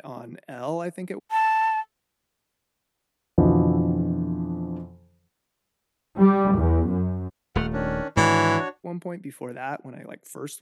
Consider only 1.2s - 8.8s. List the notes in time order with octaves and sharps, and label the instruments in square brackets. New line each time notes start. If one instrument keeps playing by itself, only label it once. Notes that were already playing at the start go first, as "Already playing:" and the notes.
[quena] A5
[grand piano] F2 B2 D3 E3 F3 E4
[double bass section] G3
E2
F#2
[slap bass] D#1 A3 [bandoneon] F#5 F6
[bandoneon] D#3 C#4 D4
[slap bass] G#2 D#3 [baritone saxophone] E3 [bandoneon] D4 F#4 C#5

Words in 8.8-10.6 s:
one point before that when I like first